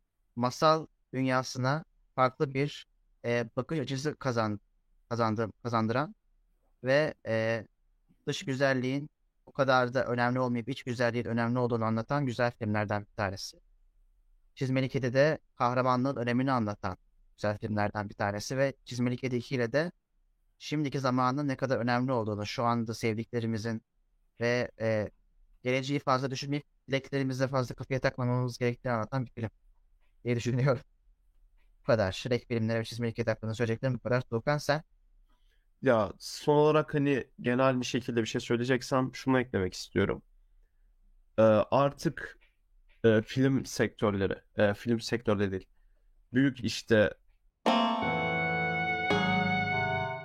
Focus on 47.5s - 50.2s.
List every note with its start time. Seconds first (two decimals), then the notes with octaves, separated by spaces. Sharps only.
47.66 A3 A#3 C4 A4
48.02 F2 A2 E3 F#5
49.10 G#1 G2 F#3 G#4
49.72 C3